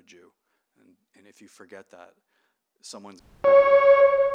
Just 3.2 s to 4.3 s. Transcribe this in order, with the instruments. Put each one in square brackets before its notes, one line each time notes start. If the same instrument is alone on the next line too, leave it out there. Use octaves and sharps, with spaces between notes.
[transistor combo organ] C#5